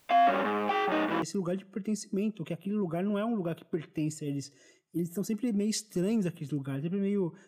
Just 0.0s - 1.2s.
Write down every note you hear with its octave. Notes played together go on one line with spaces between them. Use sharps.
C4 F5
G2 C#4
G#2
G#4 G5
F#2 D#4
G#2 E3